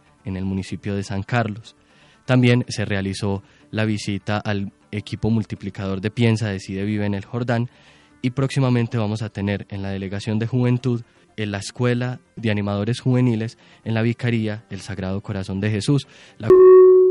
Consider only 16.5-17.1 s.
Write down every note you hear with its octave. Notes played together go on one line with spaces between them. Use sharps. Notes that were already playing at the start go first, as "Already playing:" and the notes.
Already playing: F#4